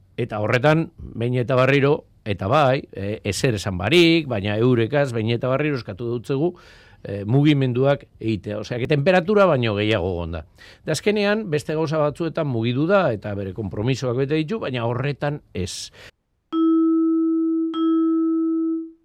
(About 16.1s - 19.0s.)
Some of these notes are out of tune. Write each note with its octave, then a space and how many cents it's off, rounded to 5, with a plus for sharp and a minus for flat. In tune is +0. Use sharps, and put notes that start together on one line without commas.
E4 -20
E4 -20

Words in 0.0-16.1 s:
Eta horretan, bain eta barriro, eta bai, e, ezer esan barik, baina eurekaz, bain eta barriro eskatu dutzegu, e, mugimenduak egitea. Osea, que temperatura baino gehiago gonda. Da azkenean, beste gauza batzuetan mugidu da, eta bere kompromisoak bete ditu, baina horretan ez.